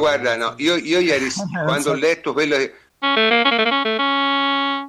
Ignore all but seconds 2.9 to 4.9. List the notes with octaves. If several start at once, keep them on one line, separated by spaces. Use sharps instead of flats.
C#4
A3
A#3
C#4
A#3
A3
A#3
C#4
A3
C#4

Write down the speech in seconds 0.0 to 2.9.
guarda no, io, io ieri quando ho letto quello che